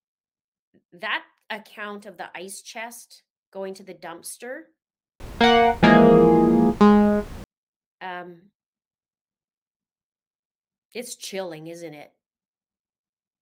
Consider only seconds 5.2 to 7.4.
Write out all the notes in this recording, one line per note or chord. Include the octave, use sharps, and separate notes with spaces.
A#3 F#5
E3 F3 G#3 A#3 G#4
G#3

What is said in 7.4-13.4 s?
um it's chilling isn't it?